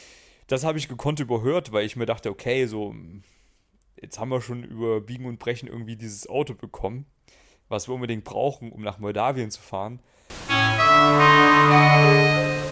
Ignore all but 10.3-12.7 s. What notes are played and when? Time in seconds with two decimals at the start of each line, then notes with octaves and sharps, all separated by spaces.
10.49 A2 C#4 E4
10.78 D3 E5 B5 C#6 D#6
11.20 D#4 C6
11.71 D#5 F#5
12.03 G#4
12.35 C5